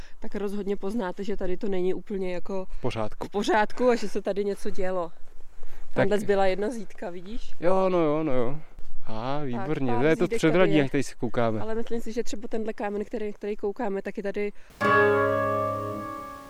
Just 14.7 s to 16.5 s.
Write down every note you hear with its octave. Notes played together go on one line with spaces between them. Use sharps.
G#2 G#3 C#4 C#5 D5